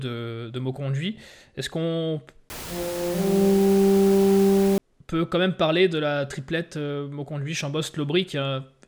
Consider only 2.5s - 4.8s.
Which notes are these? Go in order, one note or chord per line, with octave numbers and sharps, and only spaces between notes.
F3
G3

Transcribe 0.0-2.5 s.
de, de Moconduit. Est-ce qu'on